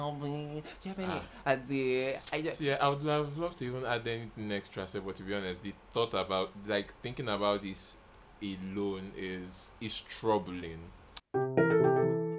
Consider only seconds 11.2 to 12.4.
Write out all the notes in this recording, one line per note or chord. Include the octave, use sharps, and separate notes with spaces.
C3 G4
E3 A#4
A4
C3 G4
A4
E3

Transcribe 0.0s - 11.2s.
I mean, do you have any? Ah. As the I, So, yeah, I would have loved to even add anything extra, but to be honest, the thought about like thinking about this alone is is troubling,